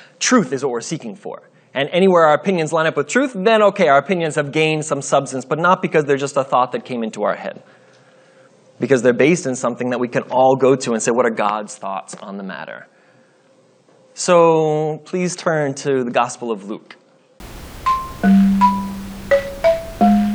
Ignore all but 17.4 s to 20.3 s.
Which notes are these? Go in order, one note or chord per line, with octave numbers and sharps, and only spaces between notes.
C6
G3
B5
C#5
E5
G#3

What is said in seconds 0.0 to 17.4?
Truth is what we're seeking for. And anywhere our opinions line up with truth, then okay, our opinions have gained some substance, but not because they're just a thought that came into our head because they're based in something that we can all go to and say, what are God's thoughts on the matter? So please turn to the Gospel of Luke,